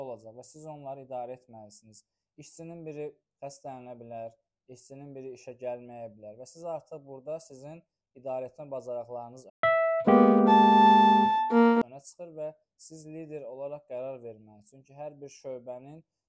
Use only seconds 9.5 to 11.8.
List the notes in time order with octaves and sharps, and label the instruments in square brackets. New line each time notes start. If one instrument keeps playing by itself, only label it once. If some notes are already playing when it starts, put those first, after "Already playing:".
[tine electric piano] E5
[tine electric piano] G#3 A#3 G4 [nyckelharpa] B3
[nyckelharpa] A5
A#3